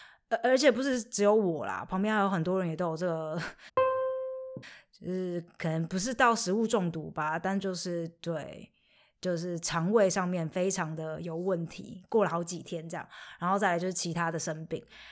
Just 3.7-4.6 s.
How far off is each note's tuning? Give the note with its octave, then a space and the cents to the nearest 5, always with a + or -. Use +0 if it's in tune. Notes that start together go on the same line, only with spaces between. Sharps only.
C5 -5